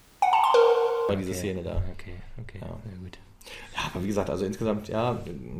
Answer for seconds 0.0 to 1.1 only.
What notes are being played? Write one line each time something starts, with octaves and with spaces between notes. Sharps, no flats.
F#5
A5
C6
A#4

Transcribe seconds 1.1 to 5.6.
war diese Szene da. Okay, okay, ja. ja gut. Ja, aber wie gesagt, also insgesamt, ja,